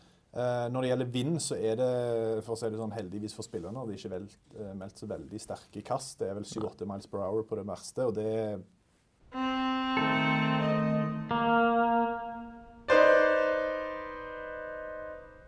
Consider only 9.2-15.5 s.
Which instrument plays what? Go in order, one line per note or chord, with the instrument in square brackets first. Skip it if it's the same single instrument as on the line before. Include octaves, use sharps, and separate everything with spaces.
[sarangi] C4
[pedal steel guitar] D#3 A3 A4
[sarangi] D#5
[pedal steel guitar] A#3
[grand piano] D#4 B4 C5 D5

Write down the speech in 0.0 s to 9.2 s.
Eh, når det gjelder vind, så er det for å si det sånn, heldigvis for spillerne. De er ikke vel, eh, meldt så veldig sterke kast. Det er vel 7-8 miles per hour på det verste, og det,